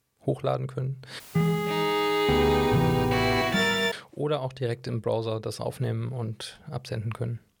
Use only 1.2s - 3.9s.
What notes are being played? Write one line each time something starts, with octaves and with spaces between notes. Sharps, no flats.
E3 G#3 G#4
D#4
D2 B3 G4
A1 C3 E3
E4 F#4
G3 A#4 E5 F6 A6